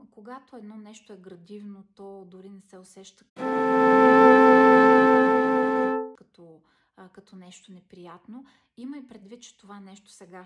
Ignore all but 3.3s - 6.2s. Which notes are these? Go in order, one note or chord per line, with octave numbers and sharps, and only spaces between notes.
C4 A4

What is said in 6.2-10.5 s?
като, а, като нещо неприятно. Има и предвид, че това нещо сега